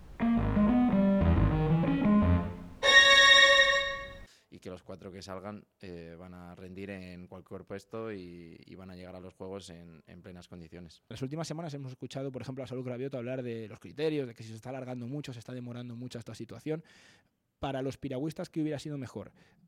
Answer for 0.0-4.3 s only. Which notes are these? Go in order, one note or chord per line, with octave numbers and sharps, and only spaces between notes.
A#3
G#1
G#3
B3
G3
E2
G#1
D#3
E3
C#4
G#3
F2
C#5 A#6